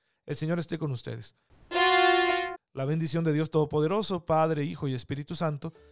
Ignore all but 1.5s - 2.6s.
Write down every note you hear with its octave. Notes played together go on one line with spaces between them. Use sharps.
F4 F#4